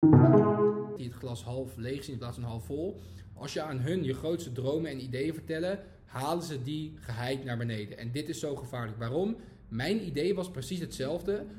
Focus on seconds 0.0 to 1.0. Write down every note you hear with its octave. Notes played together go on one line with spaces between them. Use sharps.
D#3
B2
E4
G#3